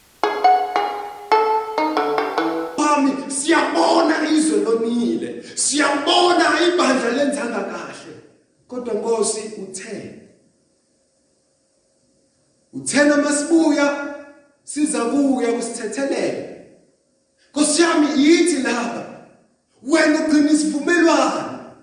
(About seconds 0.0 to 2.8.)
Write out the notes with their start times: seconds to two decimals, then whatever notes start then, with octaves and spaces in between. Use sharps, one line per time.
0.23 G#4
0.44 F#5
0.76 G#4
1.32 A4
1.78 D#4
1.97 D3
2.18 G4
2.38 E3